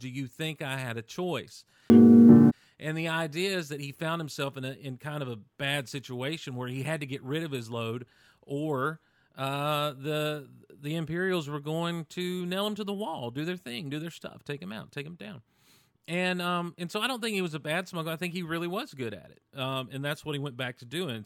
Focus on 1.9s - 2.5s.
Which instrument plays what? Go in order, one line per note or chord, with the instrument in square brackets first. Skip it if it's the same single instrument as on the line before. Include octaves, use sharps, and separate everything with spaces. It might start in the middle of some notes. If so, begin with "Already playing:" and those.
Already playing: [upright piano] G#2 B2 [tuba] A#3
[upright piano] A#2 D3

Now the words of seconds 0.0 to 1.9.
Do you think I had a choice?